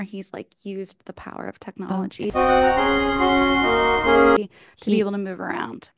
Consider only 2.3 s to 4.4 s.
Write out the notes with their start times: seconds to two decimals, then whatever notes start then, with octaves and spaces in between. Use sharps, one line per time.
2.34 C4 F#4 D#5
2.48 F#5
2.63 A#5
2.76 C#4 G#4 C6
3.19 C#4 F#4 C6
3.41 C6
3.62 A#3 D#4 F#4
4.03 A#3 C#4 G#4 C6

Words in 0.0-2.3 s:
He's like used the power of okay.